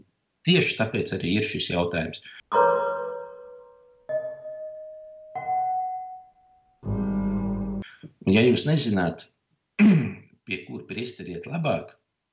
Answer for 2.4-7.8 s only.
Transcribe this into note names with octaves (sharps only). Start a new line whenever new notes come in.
B4 C#5 A#5 C6 D6
D#5
F#5
G#1 G3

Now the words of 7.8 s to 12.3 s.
Un, ja jūs nezināt, pie kura priesteriet labāk,